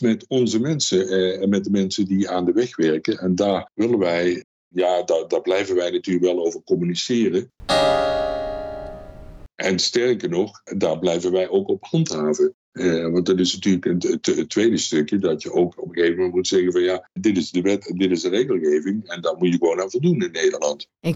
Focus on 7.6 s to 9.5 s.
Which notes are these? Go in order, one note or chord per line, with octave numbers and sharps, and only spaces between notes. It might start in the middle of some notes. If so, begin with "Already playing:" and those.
C#3 G3 D4 D#4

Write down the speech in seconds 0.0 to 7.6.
met onze mensen eh, en met de mensen die aan de weg werken. En daar willen wij, ja, daar blijven wij natuurlijk wel over communiceren.